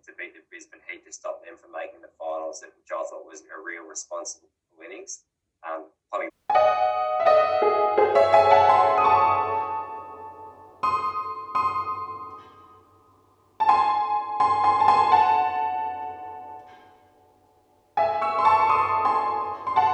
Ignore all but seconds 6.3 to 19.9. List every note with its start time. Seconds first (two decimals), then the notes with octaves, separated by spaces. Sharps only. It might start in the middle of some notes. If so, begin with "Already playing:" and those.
6.50 G#5
6.55 D#5 F#5
7.20 E5
7.25 D#5 F#5
7.62 G#4
7.98 G#4 C5
8.15 C#5 E5
8.33 E5 G#5
8.50 F#5 A5
8.69 G#5 C6
8.98 D#6
9.04 A5 C#6
10.83 C6 D#6
11.55 C6 D#6
13.60 A5
13.69 G#5 C6
14.40 G#5 C6
14.64 G#5 C6
14.80 A5
14.88 G#5 C6
15.12 F#5 A5
17.97 E5 G#5
18.21 C#6 E6
18.38 C6
18.45 A5 C#6
18.60 C#6
18.69 C6 D#6
19.05 G#5 C6
19.67 C6
19.76 F#5 A5